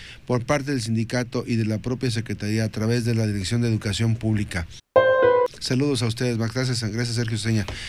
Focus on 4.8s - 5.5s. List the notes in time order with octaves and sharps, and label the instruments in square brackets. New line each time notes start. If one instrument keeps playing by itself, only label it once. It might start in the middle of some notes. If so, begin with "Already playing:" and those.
[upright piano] C5
B4